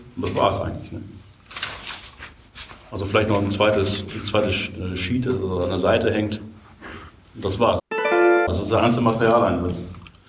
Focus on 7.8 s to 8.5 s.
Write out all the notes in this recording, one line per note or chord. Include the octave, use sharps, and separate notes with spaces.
A4
B4
D5
F4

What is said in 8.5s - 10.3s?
Das ist der ganze Materialeinsatz.